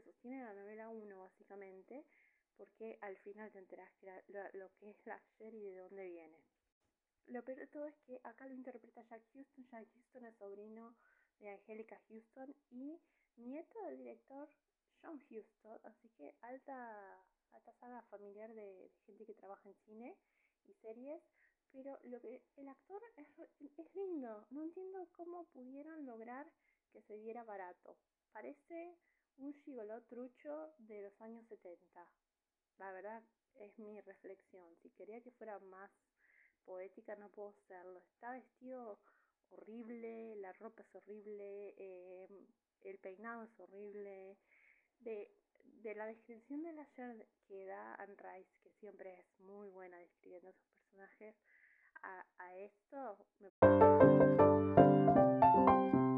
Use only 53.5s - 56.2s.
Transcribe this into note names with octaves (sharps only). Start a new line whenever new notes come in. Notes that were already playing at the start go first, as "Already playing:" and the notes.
G2 C5
A4 D5
D3 G3 C4 C5
C5
G2 A4 D5
D3 G3 C4 C5 F5
F5
C3 D5 G5
F5 A5
G3 C4
G5 C6
C3